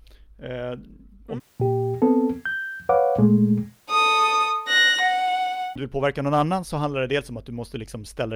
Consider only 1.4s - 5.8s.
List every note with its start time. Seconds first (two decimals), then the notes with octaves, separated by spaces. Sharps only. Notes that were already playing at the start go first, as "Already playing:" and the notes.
1.60 A#2 G4
2.02 B3 C4 A4
2.45 G6
2.89 B4 C#5 F5 F#5 D6
3.18 A#2 G#3 A3
3.90 A4 D#6
4.68 F#6 A#6
5.01 F#5